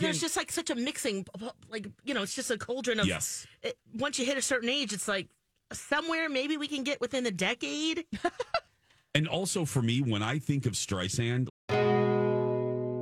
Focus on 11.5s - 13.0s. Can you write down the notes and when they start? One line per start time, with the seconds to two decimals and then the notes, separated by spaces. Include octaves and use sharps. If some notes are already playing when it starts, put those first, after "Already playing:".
11.69 B2 G#3 F#4